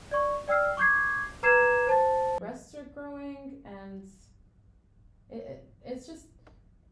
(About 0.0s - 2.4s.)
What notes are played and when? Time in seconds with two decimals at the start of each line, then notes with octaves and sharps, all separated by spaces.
0.11 D5 C#6
0.48 D5 G5 E6 F6 C7
0.77 C#6 D6 G6 G#6 C7
1.43 B4 A#5 D6 G#6 C7 E7
1.87 C5 A5 A6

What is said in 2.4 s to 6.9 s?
breasts are growing and it, it, it's just